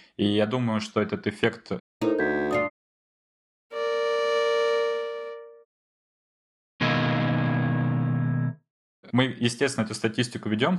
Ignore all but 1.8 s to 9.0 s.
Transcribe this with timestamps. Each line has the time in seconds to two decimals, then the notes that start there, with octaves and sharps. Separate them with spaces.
2.02 A2 D#4 A4 A#4 C5
2.19 D2 G6 G#6 B6
2.51 G2 D4 F4 D#6 C7
3.74 A#4 D5
6.81 B2 D#3 G#3 A#3 D#4 E4